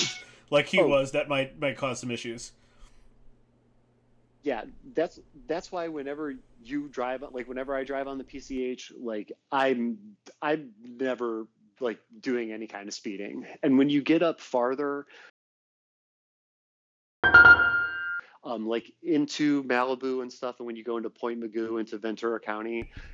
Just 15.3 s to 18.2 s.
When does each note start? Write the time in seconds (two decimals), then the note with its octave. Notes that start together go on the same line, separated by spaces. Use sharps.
17.24 G6
17.34 F6
17.45 F6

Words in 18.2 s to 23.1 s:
um, like into malibu and stuff and when you go into Point Mugu into ventura county